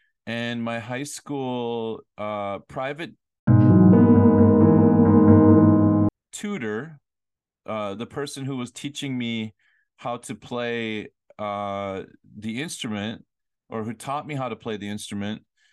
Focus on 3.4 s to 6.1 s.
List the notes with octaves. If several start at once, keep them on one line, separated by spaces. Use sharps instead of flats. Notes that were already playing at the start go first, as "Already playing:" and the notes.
G#2 B2
E3 F#3
A#3 B3
G#2
G#2
E3
B3
G#2
G#2
E3